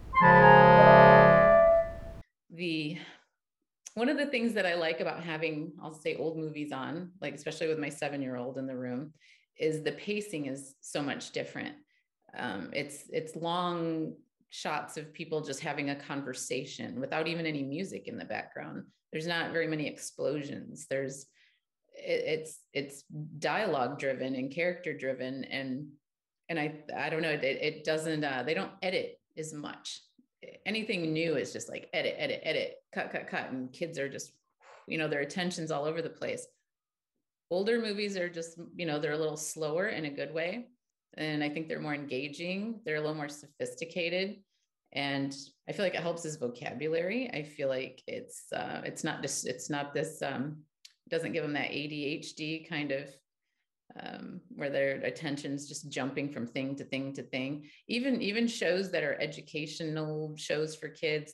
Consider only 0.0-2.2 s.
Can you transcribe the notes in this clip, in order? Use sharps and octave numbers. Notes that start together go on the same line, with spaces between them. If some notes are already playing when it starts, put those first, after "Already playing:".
C6
F#2 C#3 F3 G#3 A5 B5
B5
G#5 A#5
D#5
D5 E5